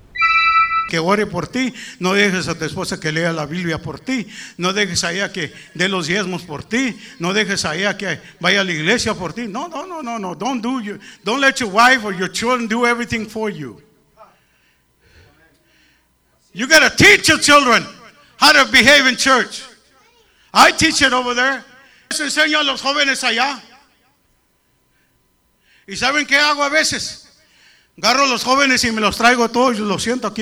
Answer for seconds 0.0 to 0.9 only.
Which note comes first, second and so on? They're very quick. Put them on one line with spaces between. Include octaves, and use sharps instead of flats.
B6 D7 E6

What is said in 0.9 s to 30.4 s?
que ore por ti, no dejes a tu esposa que lea la Biblia por ti, no dejes a ella que dé los diezmos por ti, no dejes a ella que vaya a la iglesia por ti. No, no, no, no, no. Don't do you, don't let your wife or your children do everything for you. You got to teach your children how to behave in church. I teach it over there. Eso enseño a los jóvenes allá. ¿Y saben qué hago a veces? Agarro a los jóvenes y me los traigo todos y los siento aquí